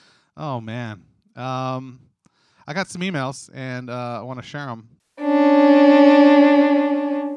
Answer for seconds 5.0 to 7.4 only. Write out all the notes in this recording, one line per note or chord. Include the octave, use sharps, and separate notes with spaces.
C#4 D4